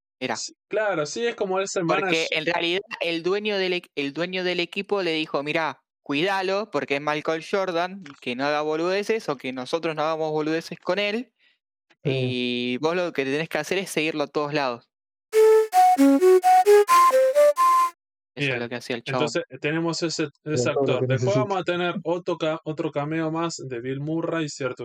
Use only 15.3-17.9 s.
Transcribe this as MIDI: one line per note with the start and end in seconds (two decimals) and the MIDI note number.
15.34 15.59 69
15.74 15.94 78
15.98 16.19 61
16.21 16.37 66
16.43 16.61 78
16.66 16.81 68
16.88 17.09 84
17.12 17.33 72
17.35 17.50 74
17.57 17.83 84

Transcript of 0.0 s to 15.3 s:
era. Sí, claro, sí, es como ese Porque manager. en realidad el dueño del, e- el dueño del equipo le dijo, mira, cuídalo, porque es Michael Jordan, que no haga boludeces o que nosotros no hagamos boludeces con él. Y vos lo que tenés que hacer es seguirlo a todos lados.